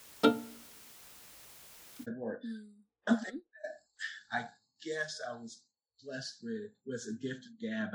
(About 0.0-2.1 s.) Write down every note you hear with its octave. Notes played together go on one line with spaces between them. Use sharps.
A#3 D4 A4 A#4